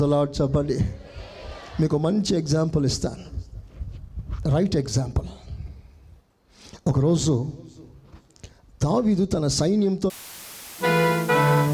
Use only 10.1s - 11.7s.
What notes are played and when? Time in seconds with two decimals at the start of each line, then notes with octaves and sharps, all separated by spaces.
10.82 E3 A3 F4 G#4 B4
11.29 D3 A3 A4 B4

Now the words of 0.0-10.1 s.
అలాట్ చెప్పండి. మీకు మంచి ఎగ్జాంపుల్ ఇస్తాను. రైట్ ఎగ్జాంపుల్ ఒకరోజు దావీదు తన సైన్యంతో